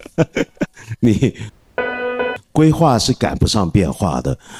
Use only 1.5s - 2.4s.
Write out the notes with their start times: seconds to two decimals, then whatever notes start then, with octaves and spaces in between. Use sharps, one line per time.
1.78 B3 B4
2.19 B3 B4